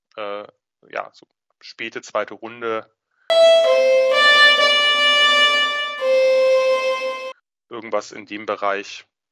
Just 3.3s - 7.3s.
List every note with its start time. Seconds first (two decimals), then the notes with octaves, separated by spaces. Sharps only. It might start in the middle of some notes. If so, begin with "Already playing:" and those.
Already playing: E5
3.67 C5
4.14 D5
4.60 D5
6.01 C5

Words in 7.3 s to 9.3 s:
irgendwas in dem Bereich